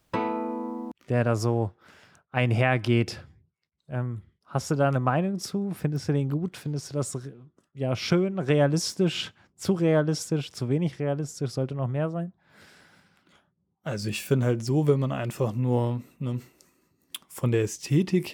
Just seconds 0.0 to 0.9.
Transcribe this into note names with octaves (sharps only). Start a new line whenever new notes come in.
A3 B3 E4